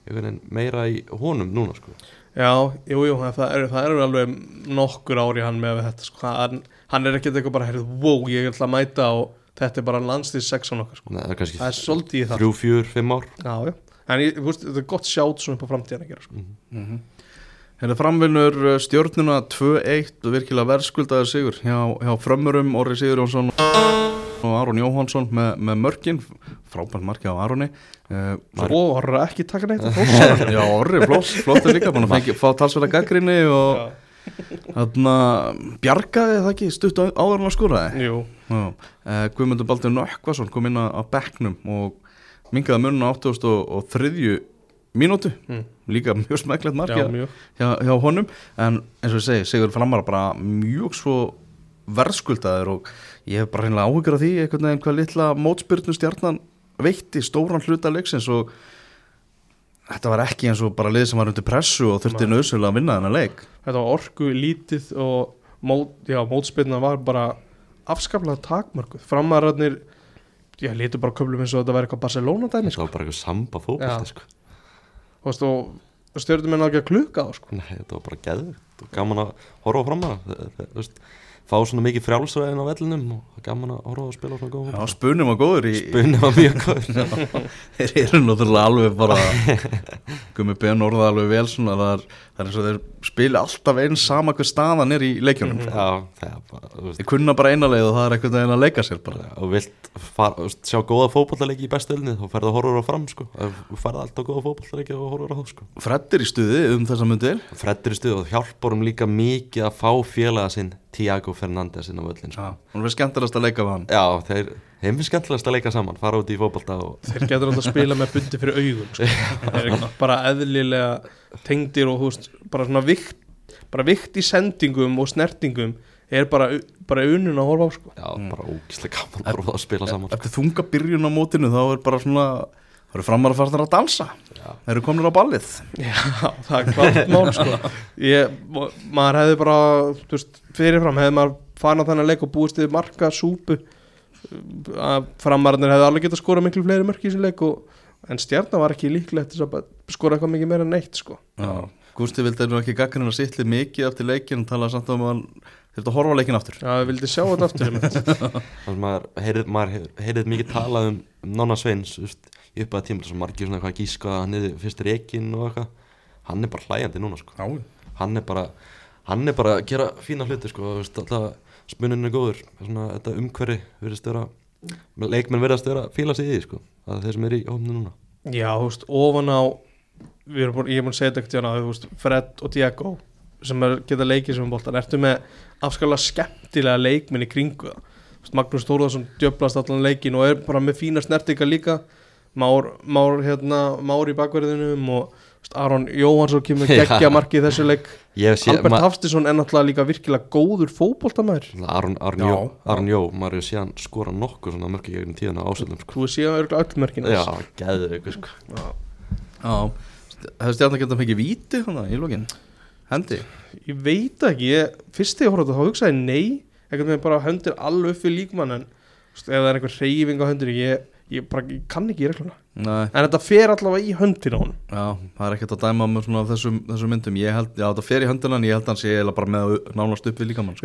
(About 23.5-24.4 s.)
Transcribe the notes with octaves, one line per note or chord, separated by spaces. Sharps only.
D#3
A3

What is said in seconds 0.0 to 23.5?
meira í honum núna sko Já, jú, jú, það eru það er alveg nokkur ári hann með við þetta sko. hann, hann er ekkert eitthvað bara, heyrðu, wow, ég ætla að mæta og þetta er bara landslýs 6 okkar sko. Nei, það er Það er svolítið í það. þrjú, fjör, fimm ár. Já, já, en ég, þú veist, þetta er gott sjátt svona upp á framtíðan að gera sko. Mhm. Hérna framvinnur uh, stjórnuna 2-1 og virkilega verðskuldaði sigur hjá, hjá frömmurum Orri Sigur Jónsson